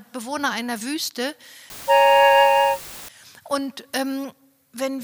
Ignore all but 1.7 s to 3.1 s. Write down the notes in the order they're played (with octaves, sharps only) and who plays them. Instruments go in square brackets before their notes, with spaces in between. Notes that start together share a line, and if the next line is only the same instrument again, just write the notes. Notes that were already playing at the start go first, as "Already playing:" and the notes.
[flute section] C#5 G#5 A#5